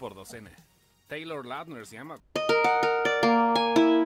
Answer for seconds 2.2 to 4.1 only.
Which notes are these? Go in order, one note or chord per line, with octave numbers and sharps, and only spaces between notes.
D#5
A#4
F#5
A#4
D5
A#3
G#5
E4